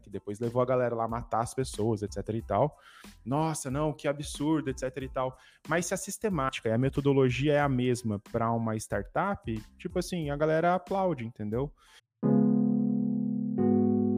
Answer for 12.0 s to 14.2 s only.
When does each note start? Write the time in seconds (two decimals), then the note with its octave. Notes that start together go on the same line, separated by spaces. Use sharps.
12.23 C#3 F3 G#3 B3
13.58 G#2 G#3 B3 F#4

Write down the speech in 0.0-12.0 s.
Que depois levou a galera lá a matar as pessoas, etc e tal. Nossa, não, que absurdo, etc e tal. Mas se a sistemática e a metodologia é a mesma para uma startup, tipo assim, a galera aplaude, entendeu?